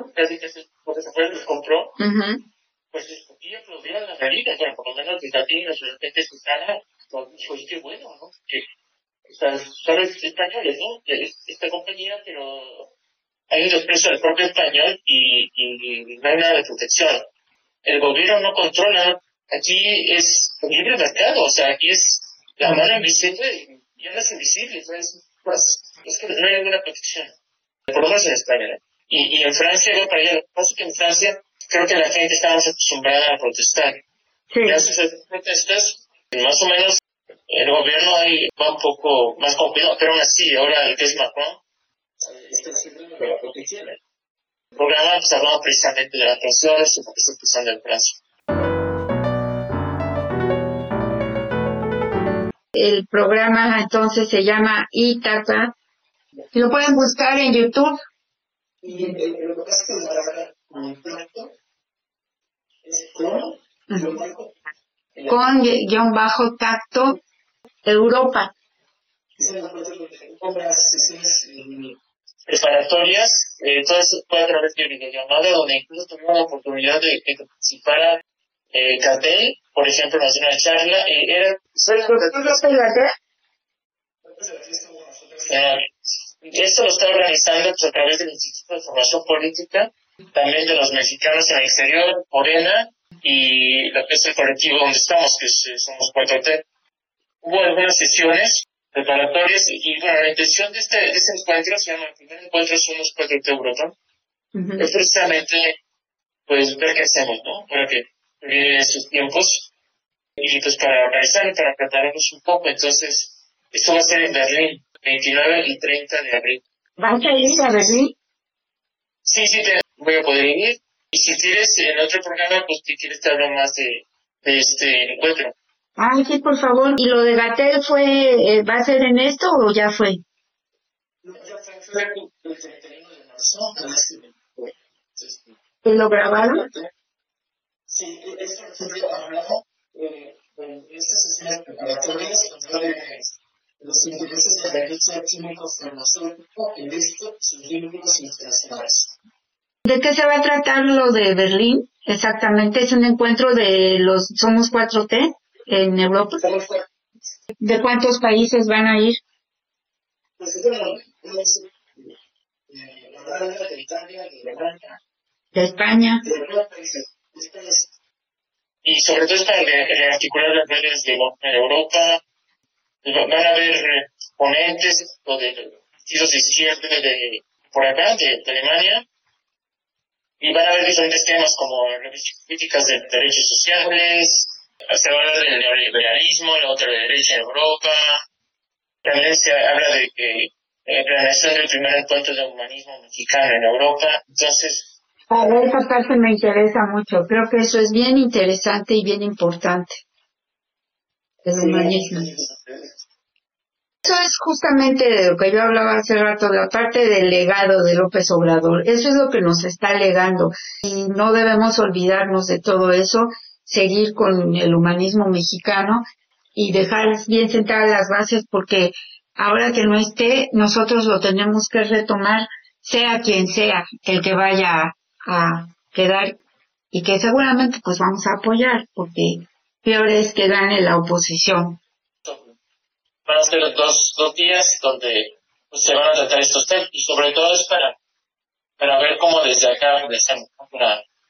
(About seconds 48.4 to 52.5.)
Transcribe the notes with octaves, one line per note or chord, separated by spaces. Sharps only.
F#1 F#2 E3 D4
C#5
B4
B1 B2 F#3 C#5
D5
F#1 F#2 D3
E5
D5
E2 B2 G3 F#4
F#4
C#5
B1 A2 G3 D5
D5
D5
C#5
C#5
E2 B2 A3 B4
C#5
A4
B4
A4
A1 G2 F#3 A3 G4
D4